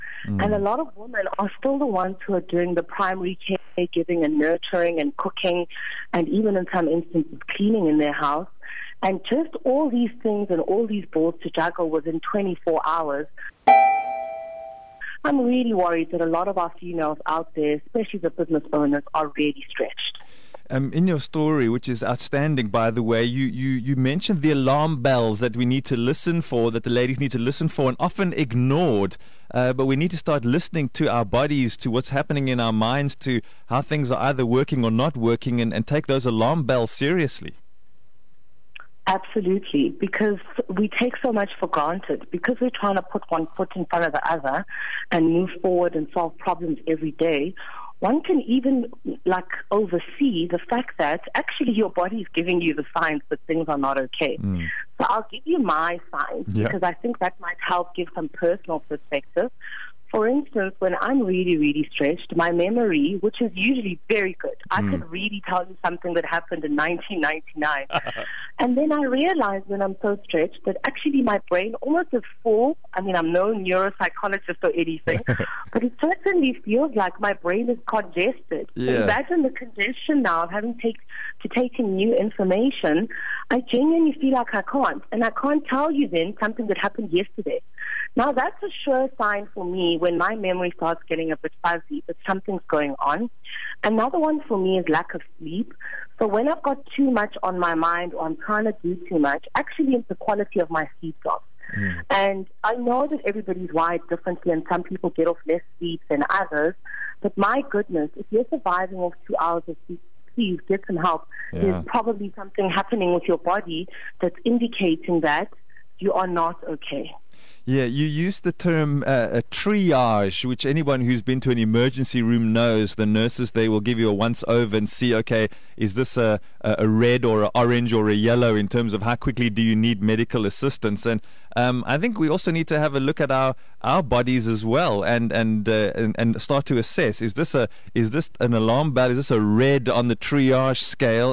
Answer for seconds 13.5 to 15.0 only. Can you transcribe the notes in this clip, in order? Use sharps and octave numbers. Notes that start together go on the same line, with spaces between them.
E5 G5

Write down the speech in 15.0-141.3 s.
I'm really worried that a lot of our females out there, especially the business owners, are really stretched. Um, in your story, which is outstanding, by the way, you, you, you mentioned the alarm bells that we need to listen for, that the ladies need to listen for, and often ignored. Uh, but we need to start listening to our bodies, to what's happening in our minds, to how things are either working or not working, and, and take those alarm bells seriously. Absolutely, because we take so much for granted. Because we're trying to put one foot in front of the other and move forward and solve problems every day, one can even like oversee the fact that actually your body is giving you the signs that things are not okay. Mm. So I'll give you my signs yeah. because I think that might help give some personal perspective. For instance, when I'm really, really stretched, my memory, which is usually very good, I mm. could really tell you something that happened in 1999. and then I realize when I'm so stretched that actually my brain almost is full. I mean, I'm no neuropsychologist or anything, but it certainly feels like my brain is congested. Yeah. Imagine the congestion now of having take, to take in new information. I genuinely feel like I can't. And I can't tell you then something that happened yesterday. Now, that's a sure sign for me when my memory starts getting a bit fuzzy that something's going on. Another one for me is lack of sleep. So when I've got too much on my mind or I'm trying to do too much, actually it's the quality of my sleep drops. Mm. And I know that everybody's wired differently and some people get off less sleep than others. But my goodness, if you're surviving off two hours of sleep, please get some help. Yeah. There's probably something happening with your body that's indicating that you are not okay. Yeah, you used the term uh, a triage, which anyone who's been to an emergency room knows. The nurses they will give you a once over and see, okay, is this a, a red or an orange or a yellow in terms of how quickly do you need medical assistance? And um, I think we also need to have a look at our, our bodies as well and and, uh, and and start to assess: is this a is this an alarm bell? Is this a red on the triage scale?